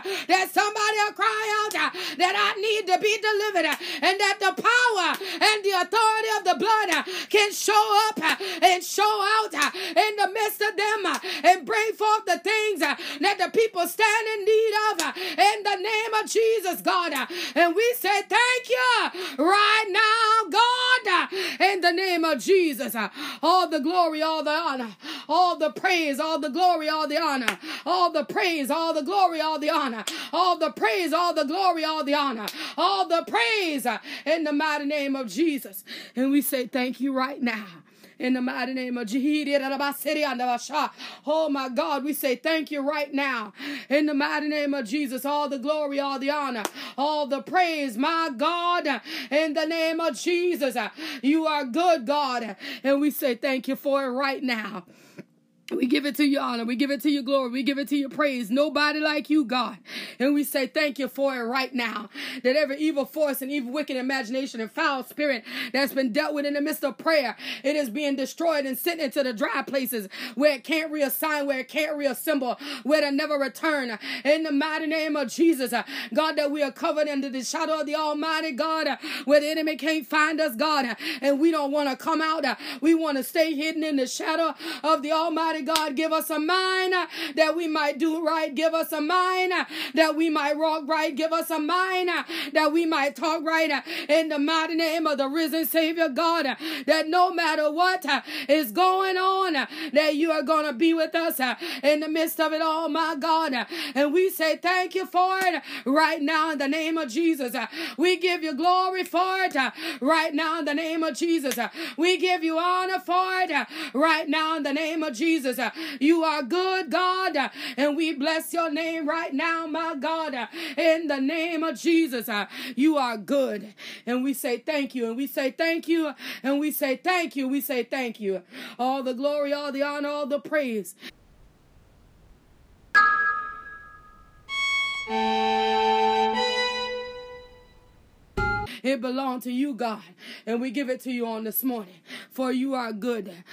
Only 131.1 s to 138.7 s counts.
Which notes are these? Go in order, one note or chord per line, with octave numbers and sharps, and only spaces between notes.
D#6 E6 G#6
C#6
A3 G5
B4 B5
A2 G3 G#4 F6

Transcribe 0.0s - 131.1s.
the praise, all the glory, all the honor, all the praise, all the glory, all the honor, all the praise in the mighty name of Jesus. And we say thank you right now in the mighty name of Jesus. Oh my God, we say thank you right now in the mighty name of Jesus. All the glory, all the honor, all the praise, my God, in the name of Jesus. You are good, God, and we say thank you for it right now. We give it to your honor. We give it to your glory. We give it to your praise. Nobody like you, God. And we say thank you for it right now. That every evil force and evil wicked imagination and foul spirit that's been dealt with in the midst of prayer, it is being destroyed and sent into the dry places where it can't reassign, where it can't reassemble, where it never return. In the mighty name of Jesus, uh, God, that we are covered under the shadow of the Almighty God, uh, where the enemy can't find us, God. Uh, and we don't want to come out. We want to stay hidden in the shadow of the Almighty God. Give us a mind that we might do right. Give us a mind that we might walk right. Give us a mind that we might talk right. In the mighty name of the risen Savior God, that no matter what is going on, that you are going to be with us in the midst of it all, my God. And we say thank you for it right now in the name of Jesus. We give you glory for it right now in the name of Jesus. We give you honor for it right now in the name of Jesus. Jesus. Uh, you are good, God, uh, and we bless your name right now, my God, uh, in the name of Jesus. You are good, and we say thank you, and we say thank you, and we say thank you, we say thank you. All the glory, all the honor, all the praise,